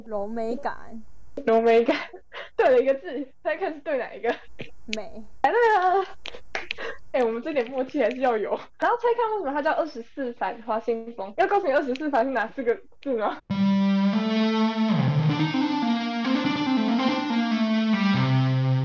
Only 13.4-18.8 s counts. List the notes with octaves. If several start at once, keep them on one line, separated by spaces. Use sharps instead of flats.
G3
A3
C3
D3
D#3
D4
D#4
C4
D4
A#3
C4
D4
D4
D4
C4
A3
A#3
C4
D4
A#3
A3
G3
C3